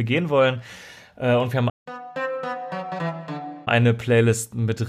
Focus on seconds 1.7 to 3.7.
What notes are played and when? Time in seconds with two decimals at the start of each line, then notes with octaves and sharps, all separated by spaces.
1.87 B3
2.16 C4
2.43 B3
2.72 F#3
2.92 F#3
3.00 E3
3.28 D3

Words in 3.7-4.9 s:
eine Playlist mit